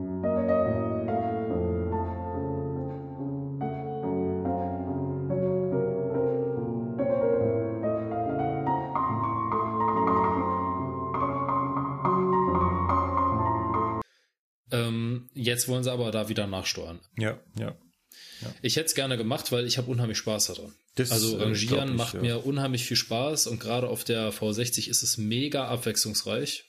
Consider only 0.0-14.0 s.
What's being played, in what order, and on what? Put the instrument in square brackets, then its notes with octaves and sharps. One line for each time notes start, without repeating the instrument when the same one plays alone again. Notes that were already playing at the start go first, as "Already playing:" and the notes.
Already playing: [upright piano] F#2
A#3 D#5
C#5
D#5
A2
A3 F5
F2
A3 A5
C#3
C4
C#3
A3 F#5
F#2
C4 F5
C#3
F#3 C#5
C3 A#4
A4
C4 A#4
A#2
C4 C#5
C5
A#4
C5
A2
A3 D#5
F5
C#3 F5
F#5
C4 A#5
C6
A2
C#6
A3 C6
A#5
C6
F#2 A#5
C6
A#5
C6
C4
C3
C6
C#4 C#6
C6
C#3
C6
F#3 C6
A#5
F2
C6
C#6
C#4 C6
C6
A2
A5
A#5
A3 C6